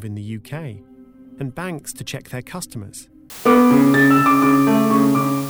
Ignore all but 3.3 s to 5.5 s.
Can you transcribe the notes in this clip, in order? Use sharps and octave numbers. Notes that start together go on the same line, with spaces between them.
B3 D6
C#3
C#3 A6
E6
C#3
D6
C#3 D6
A3
C#3 C#6
C#3 D6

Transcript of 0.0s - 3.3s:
in the UK, and banks to check their customers,